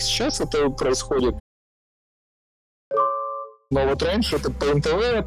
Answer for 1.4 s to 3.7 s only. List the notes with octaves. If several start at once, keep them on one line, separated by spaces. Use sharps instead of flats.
A4 C#5 C6 D6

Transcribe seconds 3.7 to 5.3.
но вот раньше это по НТВ,